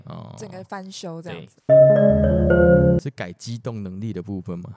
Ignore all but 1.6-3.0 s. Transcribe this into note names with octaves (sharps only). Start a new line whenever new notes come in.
C#3 D#5
G#3
D5
D#2
C#5
F3
F3 C5
C#3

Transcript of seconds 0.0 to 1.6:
哦，整个翻修这样子。